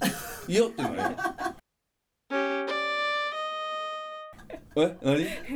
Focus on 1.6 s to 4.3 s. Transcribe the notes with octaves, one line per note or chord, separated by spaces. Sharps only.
C#4 G4
D5
D#5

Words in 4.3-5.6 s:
え何？